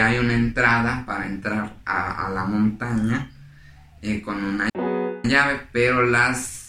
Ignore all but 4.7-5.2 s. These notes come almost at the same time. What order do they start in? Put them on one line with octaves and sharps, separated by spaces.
F#3 B3 G#4